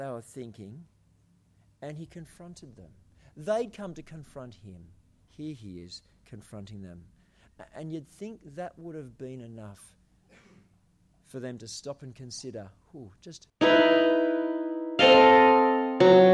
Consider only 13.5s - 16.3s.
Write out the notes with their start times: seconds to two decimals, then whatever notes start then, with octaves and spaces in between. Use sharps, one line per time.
13.61 D#4 E4 B4
14.99 C4 A4 D#5 F5
16.00 F#3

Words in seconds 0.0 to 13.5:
they were thinking and he confronted them. They'd come to confront him. Here he is confronting them. And you'd think that would have been enough for them to stop and consider just